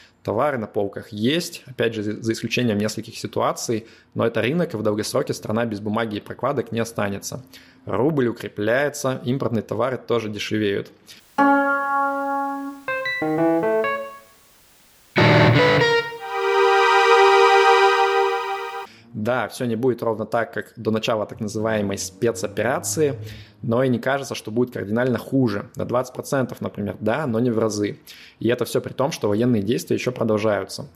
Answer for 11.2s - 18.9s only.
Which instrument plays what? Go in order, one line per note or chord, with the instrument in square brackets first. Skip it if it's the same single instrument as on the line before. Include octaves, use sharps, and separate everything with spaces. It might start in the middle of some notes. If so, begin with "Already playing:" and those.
[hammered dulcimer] C#4
[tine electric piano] C5
B6
D#3
E3
A3
C#5
[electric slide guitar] A#2 D#3 G3 D4 F#4
D3 B4
A#4
[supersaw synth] G4 A#4 G5 B5 D#6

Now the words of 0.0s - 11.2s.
Товары на полках есть, опять же, за исключением нескольких ситуаций, но это рынок, и в долгосроке страна без бумаги и прокладок не останется. Рубль укрепляется, импортные товары тоже дешевеют.